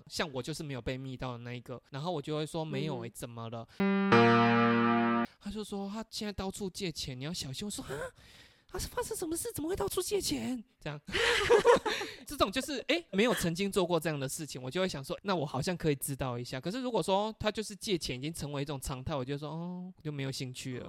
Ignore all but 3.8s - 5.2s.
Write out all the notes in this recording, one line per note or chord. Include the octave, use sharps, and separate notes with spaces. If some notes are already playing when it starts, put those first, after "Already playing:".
Already playing: G3
A#2 A#3